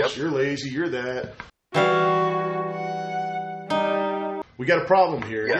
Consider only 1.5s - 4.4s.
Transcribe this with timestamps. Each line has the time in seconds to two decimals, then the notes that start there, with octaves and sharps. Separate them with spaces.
1.74 E3 G3 F#4 F5
2.71 F#5
3.70 G3 D#4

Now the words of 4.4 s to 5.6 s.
We got a problem here. Yeah.